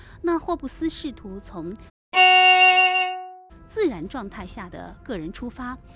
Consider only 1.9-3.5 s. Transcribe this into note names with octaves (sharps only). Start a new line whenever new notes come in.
F#4 F7